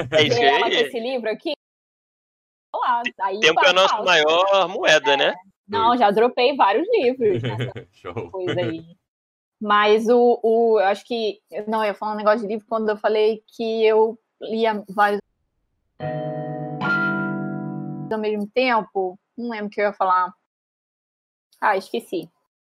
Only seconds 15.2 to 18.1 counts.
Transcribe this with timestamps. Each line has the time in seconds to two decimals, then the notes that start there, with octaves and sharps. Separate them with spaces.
16.00 D3 D#3 B3 D#5
16.81 G3 E4 B5 C6 F6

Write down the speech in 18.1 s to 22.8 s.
ao mesmo tempo. Não lembro o que eu ia falar. Ah, esqueci.